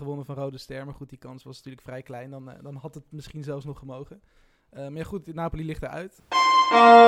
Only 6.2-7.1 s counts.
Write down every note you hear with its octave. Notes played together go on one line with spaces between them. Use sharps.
C6
A#3 F5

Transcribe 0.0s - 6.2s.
gewonnen van Rode Ster, maar goed, die kans was natuurlijk vrij klein, dan, eh, dan had het misschien zelfs nog gemogen. Maar ja, goed, Napoli ligt eruit.